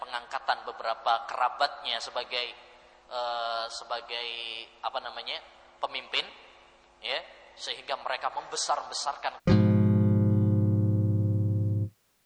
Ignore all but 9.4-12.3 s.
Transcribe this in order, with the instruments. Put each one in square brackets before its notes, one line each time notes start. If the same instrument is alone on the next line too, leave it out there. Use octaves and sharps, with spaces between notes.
[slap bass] G#2 B2 F3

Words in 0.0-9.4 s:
pengangkatan beberapa kerabatnya sebagai uh, sebagai apa namanya pemimpin ya sehingga mereka membesar-besarkan